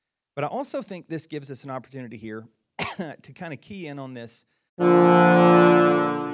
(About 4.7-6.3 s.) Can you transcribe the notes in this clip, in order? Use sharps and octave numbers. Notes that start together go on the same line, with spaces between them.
A#2 D3 F3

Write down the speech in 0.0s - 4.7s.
But I also think this gives us an opportunity here to kind of key in on this